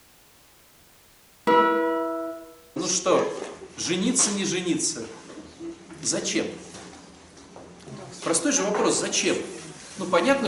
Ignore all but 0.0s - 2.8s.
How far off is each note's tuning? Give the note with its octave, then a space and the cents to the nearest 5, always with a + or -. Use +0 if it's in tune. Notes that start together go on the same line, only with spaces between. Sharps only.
E4 +0 B4 -35